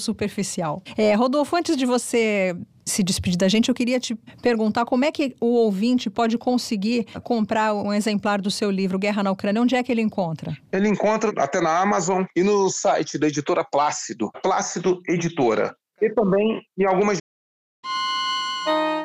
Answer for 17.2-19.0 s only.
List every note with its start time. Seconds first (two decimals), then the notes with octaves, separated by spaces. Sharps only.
17.86 C6 F#6
18.66 F3 D#4 D#5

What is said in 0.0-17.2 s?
superficial. É, Rodolfo, antes de você se despedir da gente, eu queria te perguntar como é que o ouvinte pode conseguir comprar um exemplar do seu livro Guerra na Ucrânia. Onde é que ele encontra? Ele encontra até na Amazon e no site da editora Plácido, Plácido Editora. E também em algumas